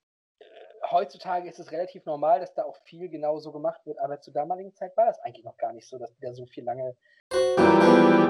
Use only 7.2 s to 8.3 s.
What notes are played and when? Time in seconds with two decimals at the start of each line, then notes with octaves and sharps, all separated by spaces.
7.31 F#4 C5
7.57 F#2 A#2 E3 G3 A#3 G4
7.80 F3 G#3 B3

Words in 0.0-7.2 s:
äh, heutzutage ist es relativ normal, dass da auch viel genau so gemacht wird, aber zur damaligen Zeit war das eigentlich noch gar nicht so, dass die da so viel lange